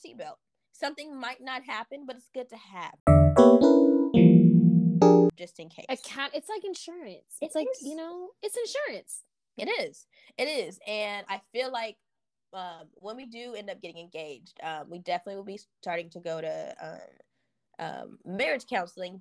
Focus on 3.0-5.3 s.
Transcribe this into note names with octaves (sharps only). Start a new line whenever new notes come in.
E2 D3 D5 E5
A#3 B3 G4 B4 C#5 E5
C#4 D4 E4 A#4 B4
E3 F3 G3 A#3
F3 D4 G4 G#4 A#4